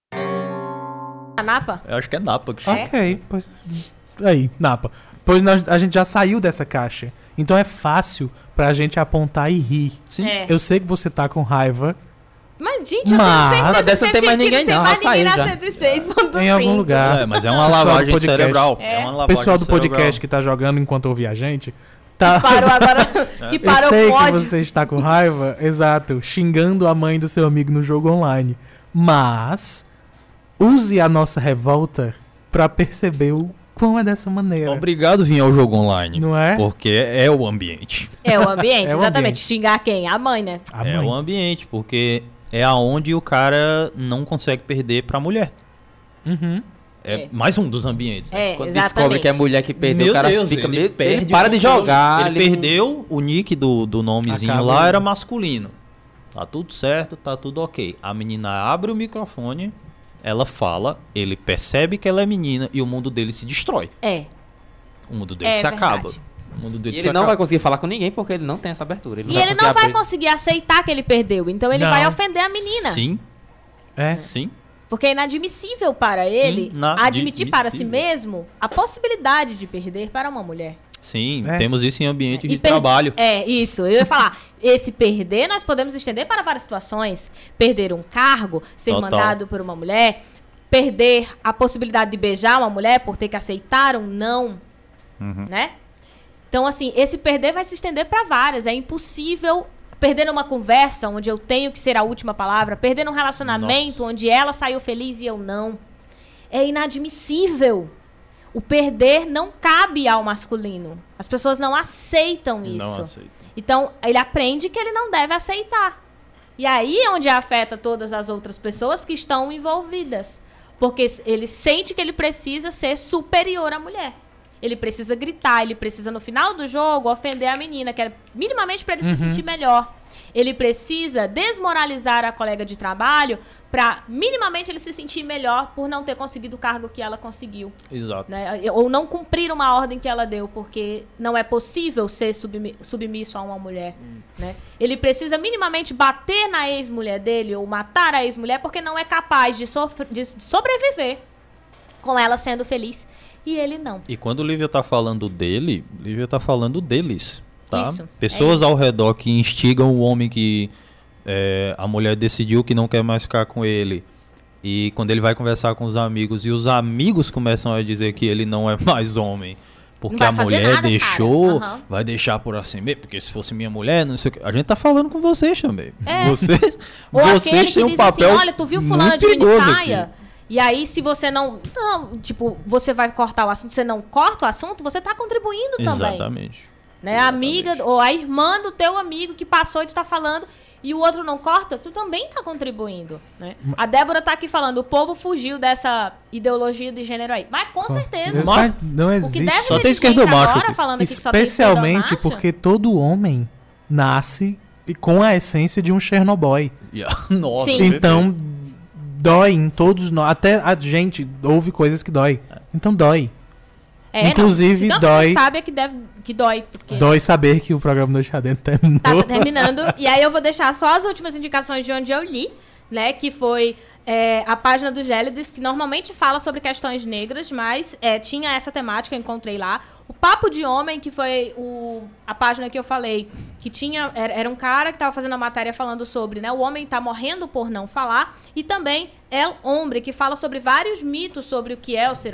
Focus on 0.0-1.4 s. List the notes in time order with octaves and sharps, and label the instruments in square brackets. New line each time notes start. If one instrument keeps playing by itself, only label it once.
[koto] C3 C#4 [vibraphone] F#3 G4 A#4
[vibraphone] A5 C6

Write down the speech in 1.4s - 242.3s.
A Napa? Eu acho que é Napa que É? chama. Ok, pois. Aí, Napa. Pois nós- a gente já saiu dessa caixa. Então é fácil pra gente apontar e rir. Sim. É. Eu sei que você tá com raiva Mas, gente, eu Mas- tenho certeza Dessa tem mais ninguém, tem não, mais saiu na já. 106.5. em algum lugar. É, mas é uma lavagem cerebral. É. É uma O lavagem pessoal do cerebral. podcast que tá jogando enquanto ouve a gente, tá. Parou agora. que Eu parou sei o que você está com raiva, exato, xingando a mãe do seu amigo no jogo online. Mas use a nossa revolta pra perceber o quão é dessa maneira. Obrigado vir ao jogo online. Não é? Porque é o ambiente. É o ambiente, É o exatamente. ambiente. Xingar quem? A mãe, né? A é mãe. o ambiente, porque é aonde o cara não consegue perder pra mulher. Uhum. É, É. mais um dos ambientes. né? É, Quando exatamente. descobre que é mulher que perdeu, Meu o cara Deus, fica ele meio. perde Ele para de jogar. Ele perdeu o nick do, do nomezinho Acaba- lá, era masculino. Tá tudo certo, tá tudo ok. A menina abre o microfone, ela fala, ele percebe que ela é menina e o mundo dele se destrói. É. O mundo dele É se verdade. acaba. O mundo E dele se ele não vai conseguir falar com ninguém porque ele não tem essa abertura. E ele não vai abrir. conseguir aceitar que ele perdeu. Então ele Não. vai ofender a menina. Sim, É. sim. Porque é inadmissível para ele admitir para si mesmo a possibilidade de perder para uma mulher. Sim, É. temos isso em ambiente E de per- trabalho. É, isso. Eu ia falar. Esse perder nós podemos estender para várias situações. Perder um cargo, ser Total. mandado por uma mulher, perder a possibilidade de beijar uma mulher por ter que aceitar um não, Uhum. né? Então, assim, esse perder vai se estender para várias. É impossível perder numa conversa onde eu tenho que ser a última palavra, perder num relacionamento Nossa. onde ela saiu feliz e eu não. É inadmissível. O perder não cabe ao masculino. As pessoas não aceitam isso. Não aceito. Então, ele aprende que ele não deve aceitar. E aí é onde afeta todas as outras pessoas que estão envolvidas. Porque ele sente que ele precisa ser superior à mulher. Ele precisa gritar, ele precisa, no final do jogo, ofender a menina, que é minimamente para ele se sentir melhor. Ele precisa desmoralizar a colega de trabalho para minimamente ele se sentir melhor por não ter conseguido o cargo que ela conseguiu Exato. né? Ou não cumprir uma ordem que ela deu, porque não é possível ser submi- submisso a uma mulher, né? Ele precisa minimamente bater na ex-mulher dele ou matar a ex-mulher porque não é capaz de, de sobreviver com ela sendo feliz. E ele não. E quando o Lívia tá falando dele, Lívia tá falando deles, tá? Isso, Pessoas é ao redor que instigam o homem que é, a mulher decidiu que não quer mais ficar com ele. E quando ele vai conversar com os amigos e os amigos começam a dizer que ele não é mais homem. Porque a mulher nada, deixou. Aham. vai deixar por assim mesmo, porque se fosse minha mulher, não sei o que. A gente tá falando com vocês também. É. Vocês, Ou vocês têm um diz papel assim, olha, tu viu fulana muito de mini saia? Aqui. E aí, se você não. Não, tipo, você vai cortar o assunto, você não corta o assunto, você tá contribuindo também. Exatamente. Né? A amiga ou a irmã do teu amigo que passou e tu tá falando e o outro não corta, tu também tá contribuindo, né? A Débora tá aqui falando, o povo fugiu dessa ideologia de gênero aí. Mas com certeza. Mas não O que existe. deve Só tem esquerdo macho agora aqui. falando aqui que só tem Especialmente macho. porque todo homem nasce e com a essência de um Chernobyl. Yeah. Nossa, Sim. Então, dói em todos nós. Até a gente ouve coisas que dói. Então dói. É, não. inclusive, todo dói- sabe é que, deve, que dói. Porque Dói saber que o programa Noite Adentro terminou. Tava terminando. e aí eu vou deixar só as últimas indicações de onde eu li, né? Que foi é, a página do Gélidos, que normalmente fala sobre questões negras, mas é, tinha essa temática, eu encontrei lá. O Papo de Homem, que foi o, a página que eu falei, que tinha. Era, era um cara que estava fazendo a matéria falando sobre, né? O homem tá morrendo por não falar. E também El Hombre, que fala sobre vários mitos sobre o que é o ser